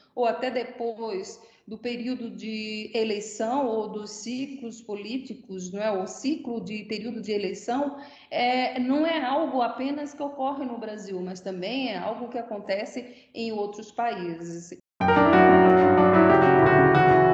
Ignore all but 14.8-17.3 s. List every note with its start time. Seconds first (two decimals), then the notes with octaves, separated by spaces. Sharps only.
15.00 F#2 G5
15.08 A#4
15.16 F#2 D4
15.25 E4
15.33 F#2 F#4
15.49 F#2
15.65 F#3
15.81 G2
15.97 F#3 D4
16.13 F#3 E4
16.29 C#3 G4
16.42 C#3 F#4
16.55 E4
16.62 D2 F#4
16.79 C#3
16.94 E3 F#4
17.11 E3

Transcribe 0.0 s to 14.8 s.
ou até depois do período de eleição ou dos ciclos políticos, não é? o ciclo de período de eleição, é, não é algo apenas que ocorre no Brasil, mas também é algo que acontece em outros países.